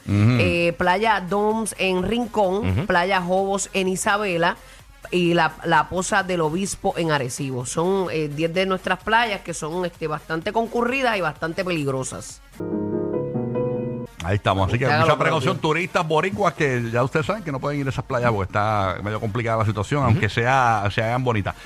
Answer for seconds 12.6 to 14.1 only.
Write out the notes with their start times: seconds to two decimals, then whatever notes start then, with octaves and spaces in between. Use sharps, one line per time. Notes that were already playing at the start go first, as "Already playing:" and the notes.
Already playing: G#2 F3 G#3 D#4 A#4
12.72 G#2
12.92 F3 G#3 D#4
13.13 C#2 B4
13.34 B2 A#3
13.55 C#2 B4
13.75 B2 A#3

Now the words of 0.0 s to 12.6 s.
Eh, playa Doms en Rincón, Playa Jobos en Isabela y la, la poza del obispo en Arecibo. Son eh, 10 de nuestras playas que son este, bastante concurridas y bastante peligrosas.